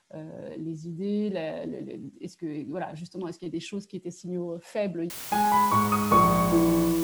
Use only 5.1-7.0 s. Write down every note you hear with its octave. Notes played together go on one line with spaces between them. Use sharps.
G#3 G#5
B5
G#2 C#6
D#6
A#1 C#6
E3